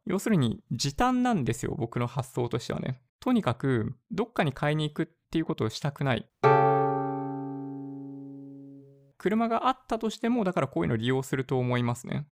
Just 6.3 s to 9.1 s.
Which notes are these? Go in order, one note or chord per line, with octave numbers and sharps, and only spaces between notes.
C#3 G4 A4